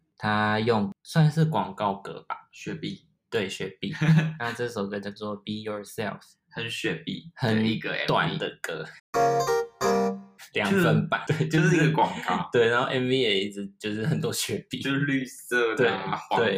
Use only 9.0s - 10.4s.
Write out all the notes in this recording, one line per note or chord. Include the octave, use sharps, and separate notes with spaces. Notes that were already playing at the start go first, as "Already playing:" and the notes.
C#3 F3 A#3 C#4
C5
G4 A#4
C3 G3 A#3 G#4 C5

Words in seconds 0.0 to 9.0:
他用算是广告歌吧，雪碧。对雪碧。那这首歌叫做《Be Yourself》，很雪碧，很一个 MV 短，的歌，